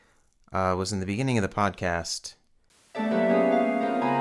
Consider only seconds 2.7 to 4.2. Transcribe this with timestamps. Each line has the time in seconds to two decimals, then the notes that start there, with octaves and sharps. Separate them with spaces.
2.95 A3 B3 D4 A4 D5 E5
3.11 F#3 A#3 E4 G4 B4 E5
3.28 A3 B3 C#4 G#4 C#5
3.52 F5
3.80 B3 C4 D#4 F4 A#4
4.01 C#3 E4 F4 G#5 A#5 B5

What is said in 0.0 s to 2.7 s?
uh, was in the beginning of the podcast.